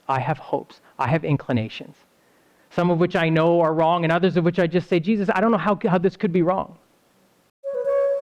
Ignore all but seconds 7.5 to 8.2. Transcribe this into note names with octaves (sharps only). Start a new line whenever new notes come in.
C#5
B4
C#5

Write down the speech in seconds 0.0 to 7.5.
I have hopes. I have inclinations some of which I know are wrong, and others of which I just say, Jesus, I don't know how, how this could be wrong.